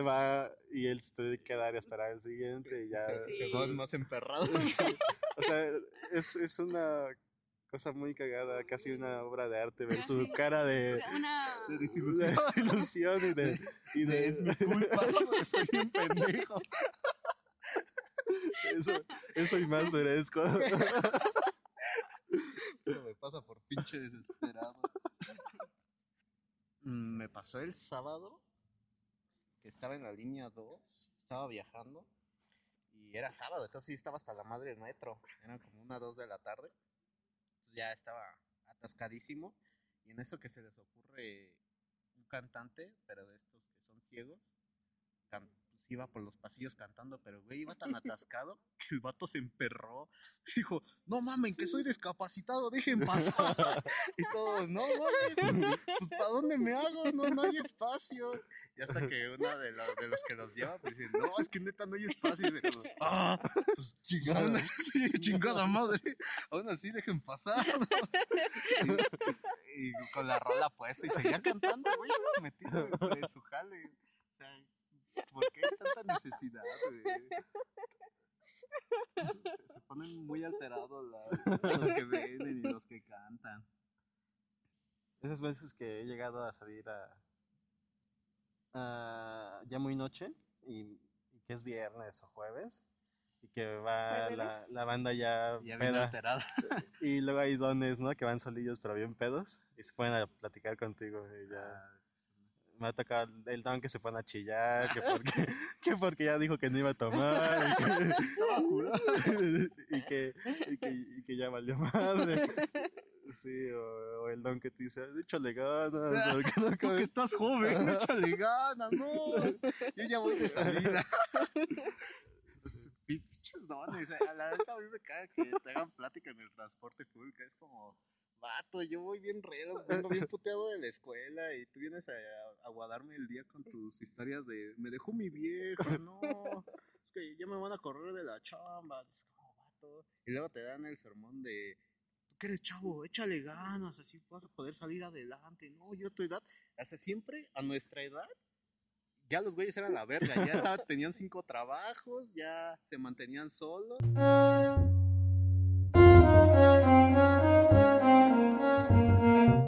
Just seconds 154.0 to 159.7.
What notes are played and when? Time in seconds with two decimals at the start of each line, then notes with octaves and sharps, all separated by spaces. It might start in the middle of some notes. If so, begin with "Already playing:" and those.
Already playing: A#2
154.18 C#4
154.77 F#2
155.95 F#2 F4
156.06 F#2
156.14 F2
156.24 G#2 D#4
156.34 F#2
156.54 C#4
156.83 C4
157.12 C#4
157.42 D#4
157.71 G#2 C#4
158.01 C4
158.31 A#3
158.60 C#4
158.89 G#2 A#3
159.08 G#2
159.19 A#3
159.48 C3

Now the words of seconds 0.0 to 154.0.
va y él se tiene que quedar y esperar el siguiente y ya... Se, se Sí. van más emperrados. O sea, es, es una cosa muy cagada, casi una obra de arte ver su Sí. cara de, una... De de desilusión. ilusión y de... Y De, es mi de culpa, soy un pendejo. eso, eso y más merezco. Eso me pasa por pinche desesperado. Mm, Me pasó el sábado que estaba en la línea 2, estaba viajando y era sábado, entonces sí estaba hasta la madre del metro. Eran como una 2 de la tarde. Entonces ya estaba atascadísimo y en eso que se les ocurre un cantante, pero de estos que son ciegos, pues, iba por los pasillos cantando, pero güey, iba tan atascado que el vato se emperró. Dijo, no mamen, que soy discapacitado, dejen pasar. y todos, no mames, pues ¿para dónde me hago? No, no hay espacio. Y hasta que uno de, los- de los que los lleva, pues dice, no, es que neta no hay espacio. Y dice, ah, pues chingada, sí, chingada madre. Aún así, dejen pasar. ¿no? Y, y con la rola puesta y seguía cantando, güey, metido en su jale. O sea, ¿por qué hay tanta necesidad, güey? Se, se ponen muy alterados la- los que venden y los que cantan. Esas veces que he llegado a salir a, a- ya muy noche y, y que es viernes o jueves y que va la, banda ya, Ya bien alterada. y luego hay dones, ¿no? Que van solillos pero bien pedos y se ponen a platicar contigo y ya. Ah, Me ha tocado el don que se pone a chillar, que porque, que porque ya dijo que no iba a tomar y que, y que, y que, y que ya valió madre. Sí, o, o el don que te dice, échale ganas, o que no Tú que cabes- estás joven, échale ganas, no. Yo ya voy de salida. Pinches dones. A la neta a mí me caga que te hagan plática en el transporte público. Es como, vato, yo voy bien relo, vengo bien puteado de la escuela y tú vienes a, a guardarme el día con tus historias de, me dejó mi vieja, no. Es que ya me van a correr de la chamba. Es como, vato. Y luego te dan el sermón de, tú que eres chavo, échale ganas, así vas a poder salir adelante. No, yo a tu edad, hasta siempre a nuestra edad, ya los güeyes eran la verga, ya estaba- tenían cinco trabajos, ya se mantenían solos.